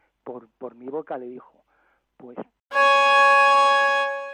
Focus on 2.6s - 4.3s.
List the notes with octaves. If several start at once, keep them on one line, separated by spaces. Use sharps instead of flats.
C#5 G#5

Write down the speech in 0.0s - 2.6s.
por, por mi boca le dijo, pues